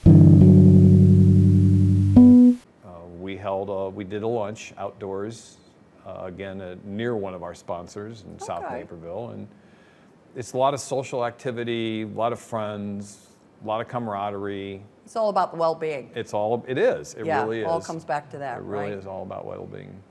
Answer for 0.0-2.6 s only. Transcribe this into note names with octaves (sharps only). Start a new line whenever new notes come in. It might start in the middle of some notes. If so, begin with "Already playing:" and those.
G2 D3 E3
F#3
B3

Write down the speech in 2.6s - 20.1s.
uh, we held a, we did a lunch outdoors, uh, again uh, near one of our sponsors in South Naperville, and it's a lot of social activity, a lot of friends, a lot of camaraderie. it's all about the well-being. It's all it is. It yeah. really is. all comes back to that, It really right? is all about well-being.